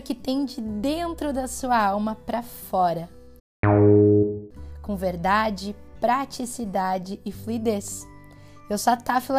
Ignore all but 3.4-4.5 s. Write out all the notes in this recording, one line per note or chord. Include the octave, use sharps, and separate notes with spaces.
G#2